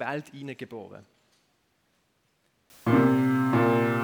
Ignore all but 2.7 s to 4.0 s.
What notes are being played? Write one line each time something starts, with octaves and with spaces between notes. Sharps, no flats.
A#2
C3
A#2